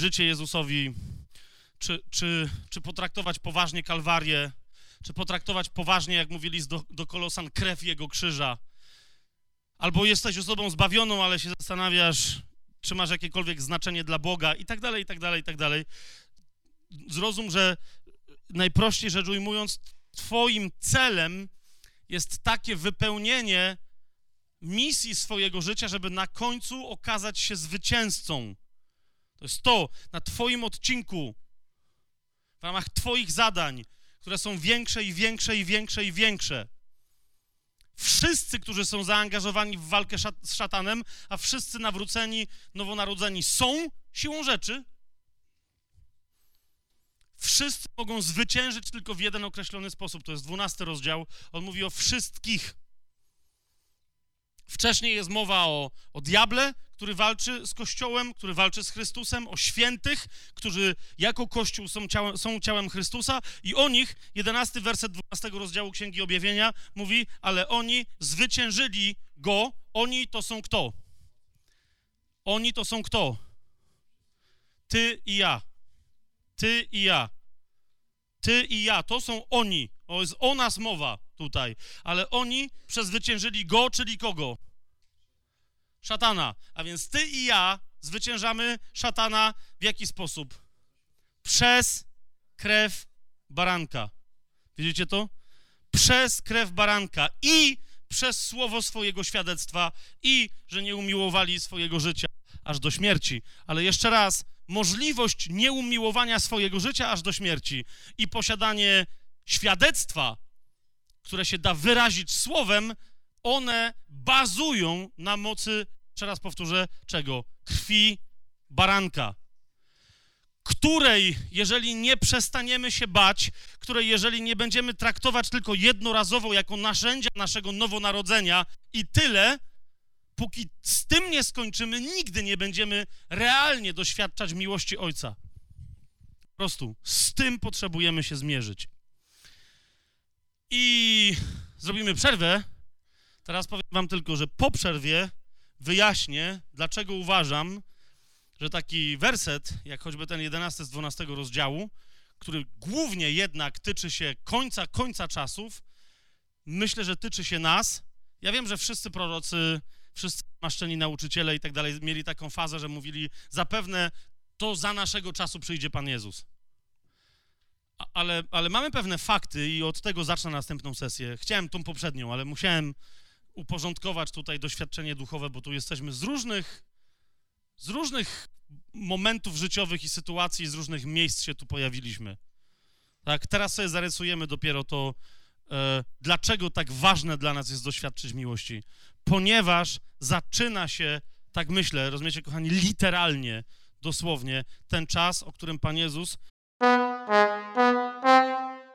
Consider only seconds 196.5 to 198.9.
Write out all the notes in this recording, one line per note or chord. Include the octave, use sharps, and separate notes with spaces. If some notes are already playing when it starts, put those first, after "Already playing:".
B3
G#3
B3
C4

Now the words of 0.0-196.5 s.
życie Jezusowi, czy, czy, czy potraktować poważnie Kalwarię, czy potraktować poważnie, jak mówili do, do Kolosan, krew Jego krzyża, albo jesteś osobą zbawioną, ale się zastanawiasz, czy masz jakiekolwiek znaczenie dla Boga i tak dalej, i tak dalej, i tak dalej. Zrozum, że najprościej rzecz ujmując, Twoim celem jest takie wypełnienie misji swojego życia, żeby na końcu okazać się zwycięzcą. To jest to, na Twoim odcinku, w ramach Twoich zadań, które są większe i większe i większe i większe. Wszyscy, którzy są zaangażowani w walkę z szatanem, a wszyscy nawróceni, nowonarodzeni są siłą rzeczy Wszyscy mogą zwyciężyć tylko w jeden określony sposób. To jest dwunasty rozdział. On mówi o wszystkich. Wcześniej jest mowa o, o diable, który walczy z Kościołem, który walczy z Chrystusem, o świętych, którzy jako Kościół są ciałem, są ciałem Chrystusa i o nich, jedenasty werset 12 rozdziału Księgi Objawienia mówi, ale oni zwyciężyli Go. Oni to są kto? Oni to są kto? Ty i ja. Ty i ja. Ty i ja. To są oni. O, jest o nas mowa tutaj. Ale oni przezwyciężyli go, czyli kogo? Szatana. A więc ty i ja zwyciężamy szatana w jaki sposób? Przez krew baranka. Widzicie to? Przez krew baranka i przez słowo swojego świadectwa i że nie umiłowali swojego życia aż do śmierci. Ale jeszcze raz, możliwość nieumiłowania swojego życia aż do śmierci i posiadanie świadectwa, które się da wyrazić słowem, one bazują na mocy, jeszcze raz powtórzę, czego? Krwi baranka. Której, jeżeli nie przestaniemy się bać, której, jeżeli nie będziemy traktować tylko jednorazowo jako narzędzia naszego nowonarodzenia i tyle, póki z tym nie skończymy, nigdy nie będziemy realnie doświadczać miłości Ojca. Po prostu z tym potrzebujemy się zmierzyć. I zrobimy przerwę. Teraz powiem Wam tylko, że po przerwie wyjaśnię, dlaczego uważam, że taki werset, jak choćby ten 11 z 12 rozdziału, który głównie jednak tyczy się końca, końca czasów, myślę, że tyczy się nas. Ja wiem, że wszyscy prorocy wszyscy maszczeni nauczyciele i tak dalej mieli taką fazę, że mówili, zapewne to za naszego czasu przyjdzie Pan Jezus. Ale, ale mamy pewne fakty i od tego zacznę następną sesję. Chciałem tą poprzednią, ale musiałem uporządkować tutaj doświadczenie duchowe, bo tu jesteśmy z różnych, z różnych momentów życiowych i sytuacji, z różnych miejsc się tu pojawiliśmy. Tak, teraz sobie zarysujemy dopiero to, e, dlaczego tak ważne dla nas jest doświadczyć miłości. Ponieważ zaczyna się, tak myślę, rozumiecie, kochani, literalnie, dosłownie, ten czas, o którym Pan Jezus